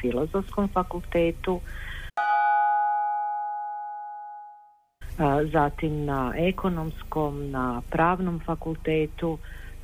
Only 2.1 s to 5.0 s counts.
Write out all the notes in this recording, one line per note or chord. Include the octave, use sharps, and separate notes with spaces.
F5 G#5 D#6 F#6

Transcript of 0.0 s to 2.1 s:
filozofskom fakultetu,